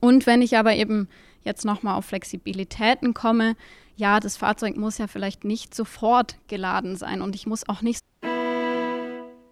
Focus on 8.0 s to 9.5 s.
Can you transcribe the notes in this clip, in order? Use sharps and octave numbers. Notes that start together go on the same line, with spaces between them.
B3 E4